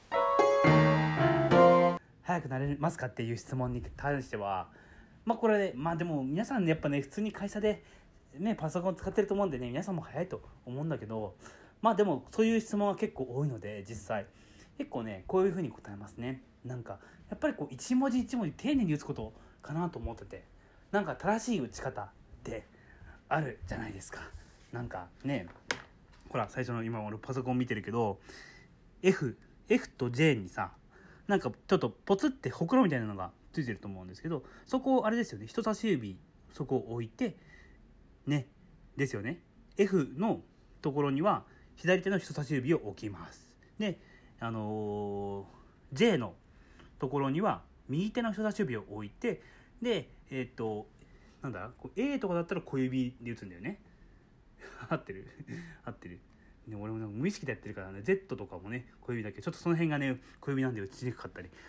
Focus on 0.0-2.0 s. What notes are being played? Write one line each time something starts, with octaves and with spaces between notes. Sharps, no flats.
B4 C#5 E5 A#5 C#6
G#4
D#2 D#3 A3 C7
C#2 E4 F4 E5
F3 C4 A#4 C5 D5 F5 C6